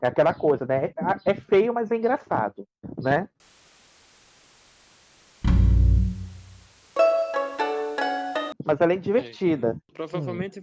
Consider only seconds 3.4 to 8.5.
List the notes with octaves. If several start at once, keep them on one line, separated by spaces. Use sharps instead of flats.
A#1 F#2
C#5 E5
C#4 C#5
D4 A4 F#5
C#4 F#5
D4 D#5